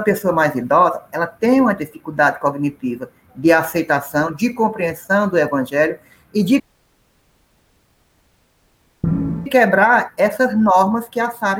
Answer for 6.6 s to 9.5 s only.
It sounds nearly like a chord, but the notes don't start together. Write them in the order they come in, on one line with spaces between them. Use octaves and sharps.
E3 G3 C#4 A3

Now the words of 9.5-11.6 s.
quebrar essas normas que a Sara